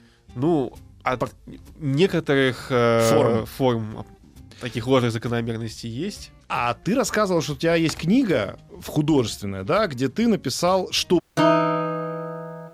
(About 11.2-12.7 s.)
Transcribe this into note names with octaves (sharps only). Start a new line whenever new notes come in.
E3 D#4